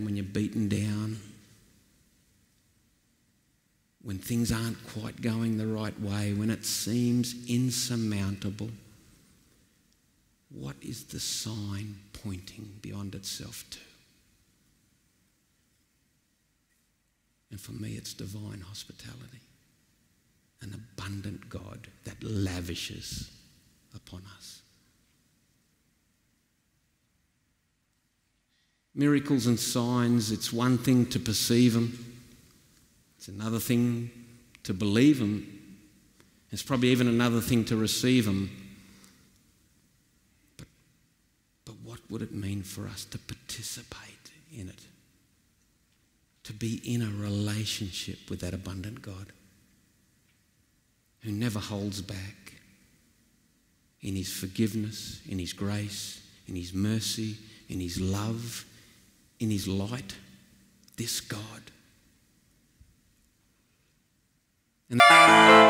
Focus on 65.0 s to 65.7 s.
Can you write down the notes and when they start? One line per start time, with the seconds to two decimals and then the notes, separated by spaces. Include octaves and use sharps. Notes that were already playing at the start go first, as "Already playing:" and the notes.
Already playing: D5 F5
65.10 E3
65.28 A2
65.45 A3 C5 E5